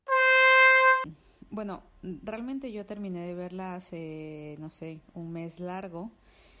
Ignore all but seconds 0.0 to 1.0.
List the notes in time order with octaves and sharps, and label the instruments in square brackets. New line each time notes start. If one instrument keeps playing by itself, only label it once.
[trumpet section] C5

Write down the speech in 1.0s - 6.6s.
bueno, realmente yo terminé de verla hace, no sé, un mes largo.